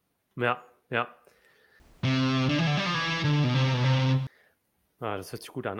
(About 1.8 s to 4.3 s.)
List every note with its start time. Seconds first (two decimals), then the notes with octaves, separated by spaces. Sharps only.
2.05 C3
2.49 D3
2.59 E3
2.67 D3
2.77 G3
2.86 F3
2.94 E3
3.24 D3
3.44 B2
3.54 C3
3.74 B2
3.84 C3